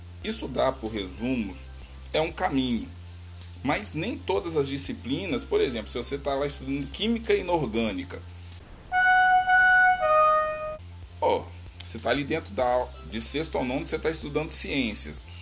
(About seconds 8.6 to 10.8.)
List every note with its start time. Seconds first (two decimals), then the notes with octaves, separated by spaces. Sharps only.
8.92 F#5
9.48 F#5
10.01 D#5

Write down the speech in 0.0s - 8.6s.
estudar por resumos é um caminho, mas nem todas as disciplinas, por exemplo, se você está lá estudando química inorgânica,